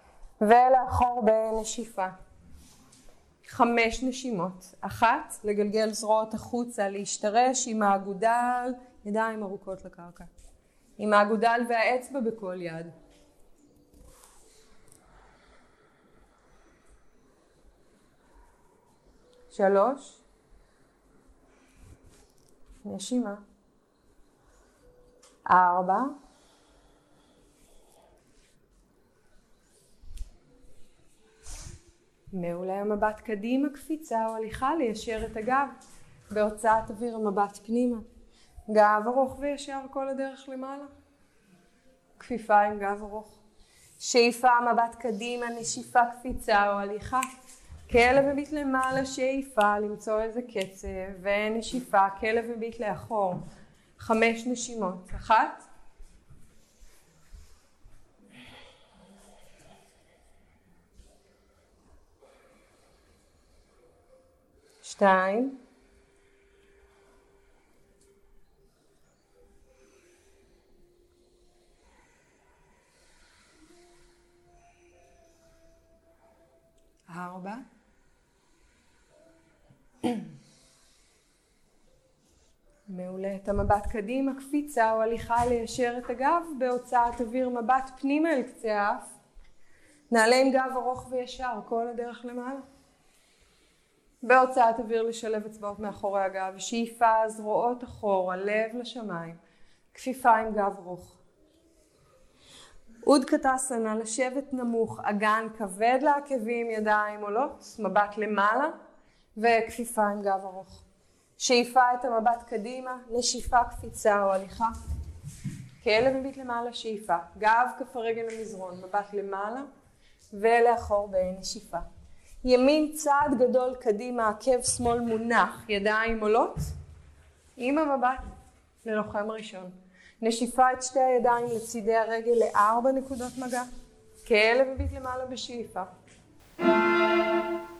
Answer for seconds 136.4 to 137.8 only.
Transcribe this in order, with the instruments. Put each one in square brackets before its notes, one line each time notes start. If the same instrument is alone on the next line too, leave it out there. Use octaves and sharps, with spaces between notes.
[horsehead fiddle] A3 F4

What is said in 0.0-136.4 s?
ולאחור בנשיפה. חמש נשימות. אחת, לגלגל זרועות החוצה, להשתרש עם האגודל, ידיים ארוכות לקרקע. עם האגודל והאצבע בכל יד. שלוש, נשימה. ארבע, מעולה המבט קדימה, קפיצה או הליכה, ליישר את הגב. בהוצאת אוויר המבט פנימה. גב ארוך וישר כל הדרך למעלה. כפיפה עם גב ארוך. שאיפה מבט קדימה, נשיפה קפיצה או הליכה. כלב מביט למעלה, שאיפה, למצוא איזה קצב, ונשיפה, כלב מביט לאחור. חמש נשימות. אחת. שתיים. ארבע. מעולה. את המבט קדימה, קפיצה או הליכה ליישר את הגב בהוצאת אוויר מבט פנימה אל קצה האף. נעלה עם גב ארוך וישר כל הדרך למעלה. בהוצאת אוויר לשלב אצבעות מאחורי הגב, שאיפה זרועות אחורה, לב לשמיים, כפיפה עם גב ארוך. אוד קטסנה, לשבת נמוך, אגן כבד לעקבים, ידיים עולות, מבט למעלה וכפיפה עם גב ארוך. שאיפה את המבט קדימה, נשיפה, קפיצה או הליכה. כלב מביט למעלה, שאיפה. גב כף הרגל למזרון, מבט למעלה ולאחור בנשיפה. ימין צעד גדול קדימה, עקב שמאל מונח, ידיים עולות, עם המבט ללוחם ראשון. נשיפה את שתי הידיים לצידי הרגל לארבע נקודות מגע, כלב מביט למעלה בשאיפה,